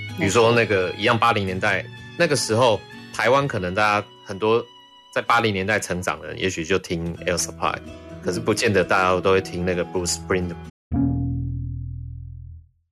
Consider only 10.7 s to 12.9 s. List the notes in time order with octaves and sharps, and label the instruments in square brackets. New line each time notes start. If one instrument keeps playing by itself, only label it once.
[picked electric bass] E1 A#3 C#4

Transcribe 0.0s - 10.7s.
比如说那个一样，八零年代那个时候，台湾可能大家很多 在八零年代成长的人，也许就听 Air Supply，可是不见得大家都会听那个 Bruce Springsteen 的